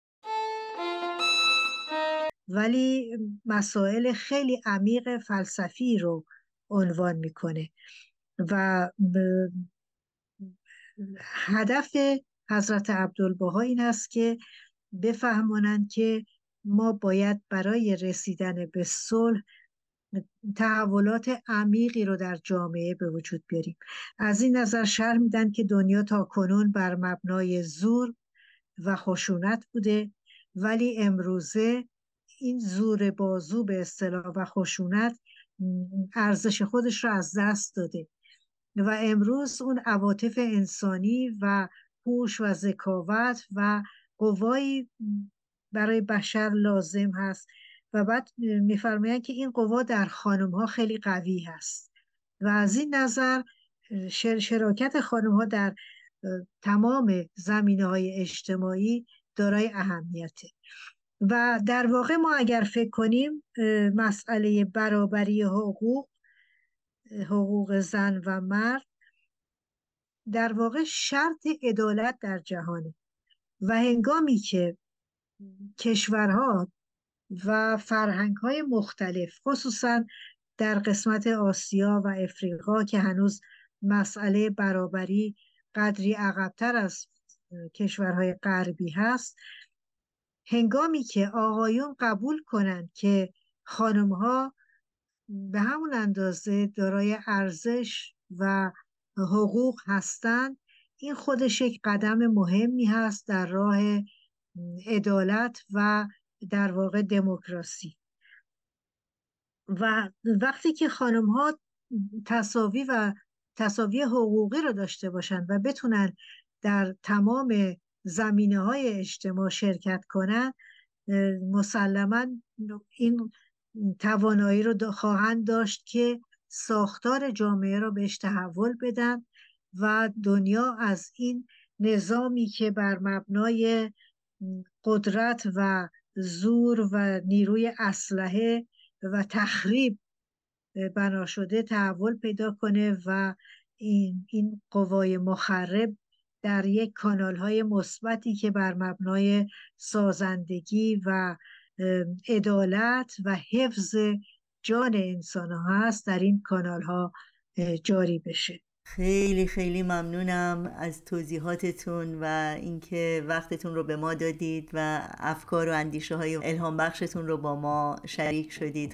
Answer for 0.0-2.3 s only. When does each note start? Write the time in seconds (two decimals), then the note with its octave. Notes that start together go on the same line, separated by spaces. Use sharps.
0.25 A4
0.76 F4
1.20 E6
1.88 D#4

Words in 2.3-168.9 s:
ولی مسائل خیلی عمیق فلسفی رو عنوان می‌کنه. و هدف حضرت عبدالبها این است که بفهمانند که ما باید برای رسیدن به صلح تحولات عمیقی رو در جامعه به وجود بیاریم. از این نظر شرح میدن که دنیا تا کنون بر مبنای زور و خشونت بوده ولی امروزه این زور بازو به اصطلاح و خشونت ارزش خودش رو از دست داده. و امروز اون عواطف انسانی و هوش و ذکاوت و قوایی برای بشر لازم هست و بعد میفرمایند که این قوا در خانم ها خیلی قوی هست. و از این نظر شراکت خانم ها در تمام زمینه های اجتماعی دارای اهمیته. و در واقع ما اگر فکر کنیم مسئله برابری حقوق حقوق زن و مرد در واقع شرط عدالت در جهانه. و هنگامی که کشورها و فرهنگ های مختلف خصوصا در قسمت آسیا و افریقا که هنوز مسئله برابری قدری عقبتر از کشورهای غربی هست هنگامی که آقایون قبول کنند که خانم ها به همون اندازه دارای ارزش و حقوق هستند این خودش یک قدم مهمی هست در راه عدالت و در واقع دموکراسی. و وقتی که خانم ها تصاوی و تصاوی حقوقی رو داشته باشند و بتونن در تمام زمینه های اجتماع شرکت کنند مسلما این توانایی رو خواهند داشت که ساختار جامعه رو بهش تحول بدن و دنیا از این نظامی که بر مبنای قدرت و زور و نیروی اسلحه و تخریب بنا شده تحول پیدا کنه و این, این قوای مخرب در یک کانال های مثبتی که بر مبنای سازندگی و عدالت و حفظ جان انسان ها هست در این کانال ها جاری بشه. خیلی خیلی ممنونم از توضیحاتتون و اینکه وقتتون رو به ما دادید و افکار و اندیشه های الهام بخشتون رو با ما شریک شدید.